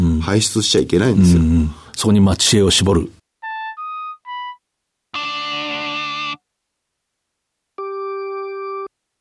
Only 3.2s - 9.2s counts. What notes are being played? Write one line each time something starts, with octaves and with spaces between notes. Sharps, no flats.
A5
D#6
B5
D2 D4
G4 D6